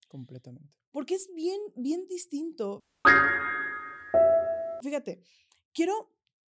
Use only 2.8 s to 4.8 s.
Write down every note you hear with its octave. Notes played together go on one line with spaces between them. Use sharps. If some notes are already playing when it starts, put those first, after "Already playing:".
D#6 F6 G6 G#6 A#6 C7
E5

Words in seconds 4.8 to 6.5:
Fíjate, quiero,